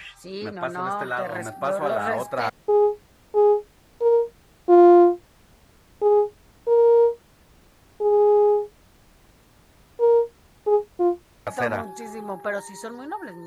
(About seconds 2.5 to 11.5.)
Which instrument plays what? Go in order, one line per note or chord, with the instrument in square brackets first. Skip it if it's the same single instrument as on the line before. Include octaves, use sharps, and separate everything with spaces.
[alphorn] G#4
G#4
A#4
F4
G#4
A#4
G#4
A#4
G#4
F4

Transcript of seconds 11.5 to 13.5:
acera. muchísimo, pero sí son muy nobles.